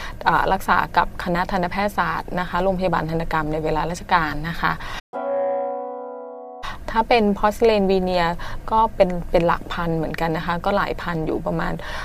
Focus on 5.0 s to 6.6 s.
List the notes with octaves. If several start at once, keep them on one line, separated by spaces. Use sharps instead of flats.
B3 C#4 E5 G5